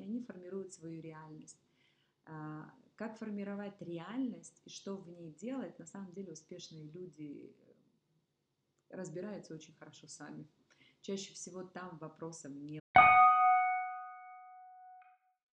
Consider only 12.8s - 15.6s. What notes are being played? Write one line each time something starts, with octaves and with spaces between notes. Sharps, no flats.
F#5 D#6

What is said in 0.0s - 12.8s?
они формируют свою реальность. А, как формировать реальность и что в ней делать, на самом деле успешные люди э, разбираются очень хорошо сами. Чаще всего там вопросов не